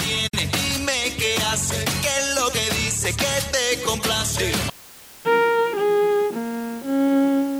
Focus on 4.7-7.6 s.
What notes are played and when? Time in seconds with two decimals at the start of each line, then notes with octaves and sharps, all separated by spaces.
5.26 A#4
5.76 G#4
6.33 A#3
6.85 C#4